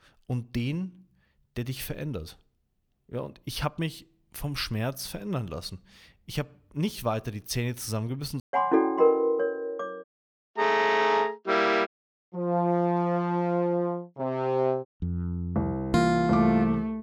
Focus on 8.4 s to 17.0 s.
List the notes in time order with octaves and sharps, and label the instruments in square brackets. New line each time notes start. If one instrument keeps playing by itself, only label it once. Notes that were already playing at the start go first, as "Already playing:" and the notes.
[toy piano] C#5 F#5 G#5 B5 C6 D6
C#4 E4 F#4 A4 D5 G5
A#4 B4 D#5 G5 B5 C6
A#4 C#5
C#5 D6
[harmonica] A3 G#4 A#5
G3 A#3 E4
[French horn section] F3
C3
[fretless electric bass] F2
[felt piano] C2
[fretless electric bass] E3 A#3 [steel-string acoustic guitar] F4
[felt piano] C2 D6 [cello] A3